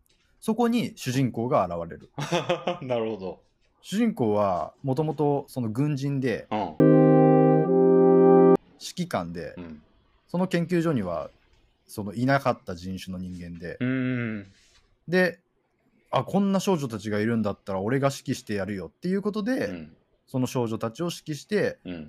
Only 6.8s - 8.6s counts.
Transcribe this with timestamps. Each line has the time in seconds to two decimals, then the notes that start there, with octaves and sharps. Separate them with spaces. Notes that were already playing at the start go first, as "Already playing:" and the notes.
Already playing: D#3 C4 G4
7.64 F3 C4 D#4 G4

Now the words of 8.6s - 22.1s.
指揮官でう、ん。その研究所にはそのいなかった人種の人間で、うん。で、あ、こんな少女たちがいるんだったら俺が指揮してやるよっていうことで、うん。その少女たちを指揮して、うん。